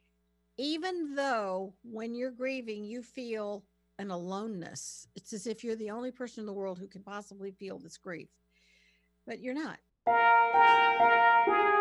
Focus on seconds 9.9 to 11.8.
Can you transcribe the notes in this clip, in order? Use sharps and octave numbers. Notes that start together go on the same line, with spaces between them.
A#4 F5
A#4 G5
A#4 F5
G4 G#4